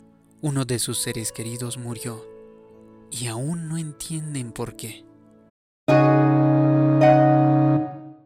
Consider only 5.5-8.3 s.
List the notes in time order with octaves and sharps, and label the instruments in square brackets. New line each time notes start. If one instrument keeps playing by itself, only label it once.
[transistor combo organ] C#3 D#4 [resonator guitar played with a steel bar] F#4 G#4 D#5
[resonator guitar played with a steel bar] D#5 F#5